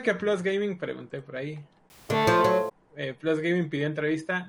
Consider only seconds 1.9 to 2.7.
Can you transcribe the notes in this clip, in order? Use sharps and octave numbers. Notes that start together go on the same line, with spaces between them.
D3 A3
F3
F#3